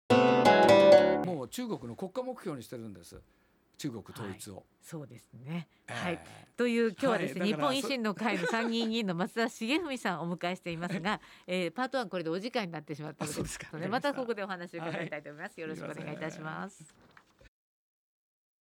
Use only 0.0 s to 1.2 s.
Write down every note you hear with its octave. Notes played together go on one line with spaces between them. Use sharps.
C3 A3 B3
D2
E3 F#3 G#3
D2
G3
D2
F#3
D2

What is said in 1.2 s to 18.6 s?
もう中国の国家目標にしてるんです。中国統一を、そうですね、ええ。はい。という今日はですね、はい。日本維新の会の参議院議員の松田茂文さんをお迎えしていますが、えー、パート1これでお時間になってしまったのでまたここでお話を伺いたいと思います、はいよろしくお願いいたします